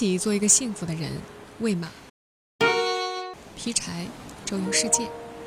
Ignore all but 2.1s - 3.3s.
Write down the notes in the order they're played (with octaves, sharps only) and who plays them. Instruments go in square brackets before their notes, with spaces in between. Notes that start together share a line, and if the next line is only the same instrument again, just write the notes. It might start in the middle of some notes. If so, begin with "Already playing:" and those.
[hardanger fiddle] F#4 [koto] A#4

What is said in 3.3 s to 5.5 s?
劈柴、周游世界。